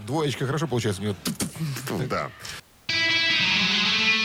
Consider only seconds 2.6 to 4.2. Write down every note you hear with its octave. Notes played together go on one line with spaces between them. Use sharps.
E4
E4
D#4
F#3
E3
G#3
F#3
G#3
A3
A3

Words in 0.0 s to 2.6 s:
Двоечка хорошо получается у него. Да.